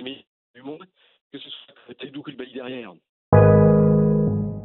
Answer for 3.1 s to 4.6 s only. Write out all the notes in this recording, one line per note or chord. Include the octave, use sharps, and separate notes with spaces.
G#1 B4 D#5 G#5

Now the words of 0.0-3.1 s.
du monde, que ce soit Tedou Koulibaly derrière,